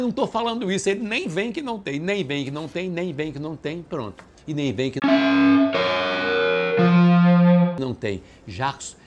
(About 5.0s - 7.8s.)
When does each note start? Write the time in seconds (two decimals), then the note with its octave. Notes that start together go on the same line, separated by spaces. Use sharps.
5.04 C#4 E5
5.75 A#4 C#5
6.79 F3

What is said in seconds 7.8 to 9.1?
não tem. Jacques